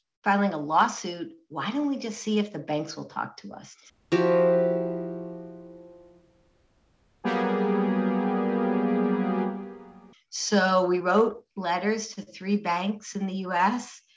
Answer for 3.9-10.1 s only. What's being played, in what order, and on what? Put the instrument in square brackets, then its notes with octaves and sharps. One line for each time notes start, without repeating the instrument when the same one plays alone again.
[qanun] F3 E4 F#4 G4
[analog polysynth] F#3 G3 A#3 B3 G4 G#4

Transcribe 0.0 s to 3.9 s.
filing a lawsuit, why don't we just see if the banks will talk to us?